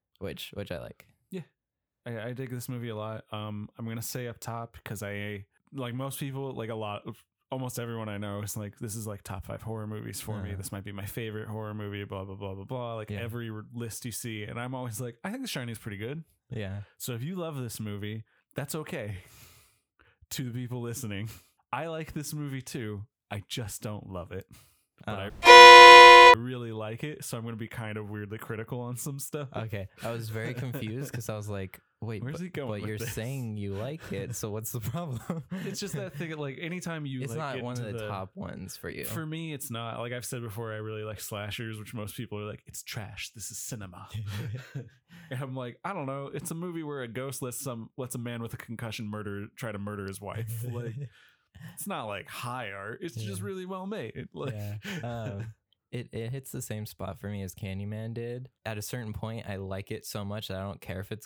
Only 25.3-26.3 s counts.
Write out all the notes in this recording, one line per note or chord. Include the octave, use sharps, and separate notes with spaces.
F4 B4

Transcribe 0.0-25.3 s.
Which which I like. I, I dig this movie a lot. Um, I'm gonna say up top because I like most people, like a lot of almost everyone I know is like, this is like top five horror movies for me. Uh-huh. This might be my favorite horror movie. Blah blah blah blah blah. Like Yeah. every list you see, and I'm always like, I think The Shining is pretty good. Yeah. So if you love this movie, that's okay. to the people listening, I like this movie too. I just don't love it, but I Oh.